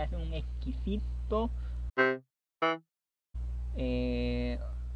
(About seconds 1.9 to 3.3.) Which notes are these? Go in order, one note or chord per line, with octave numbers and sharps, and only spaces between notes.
C3
E3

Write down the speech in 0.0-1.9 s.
hace un exquisito